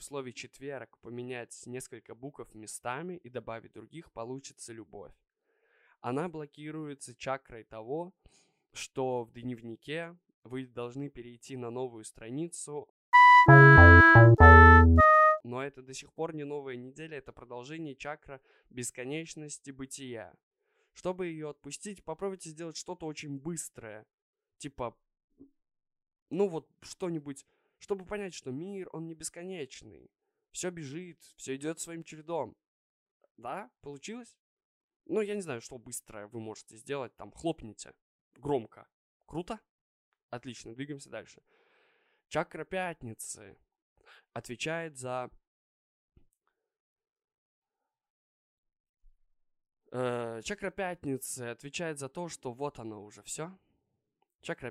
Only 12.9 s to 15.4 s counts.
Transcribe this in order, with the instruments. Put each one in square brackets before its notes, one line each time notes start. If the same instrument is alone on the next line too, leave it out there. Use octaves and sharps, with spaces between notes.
[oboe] B5
[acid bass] C#3 [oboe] E4
[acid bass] F2
A#2
[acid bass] E2 [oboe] A4
[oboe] D#5